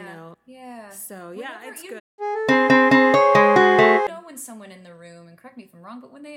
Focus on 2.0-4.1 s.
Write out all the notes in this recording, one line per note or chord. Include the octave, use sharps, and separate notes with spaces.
G#4
A4
C4 G#4 C5
C4
C4
C#5
G#3
F#4
A3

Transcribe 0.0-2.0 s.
you know Yeah. So, yeah, Whenever- it's you good.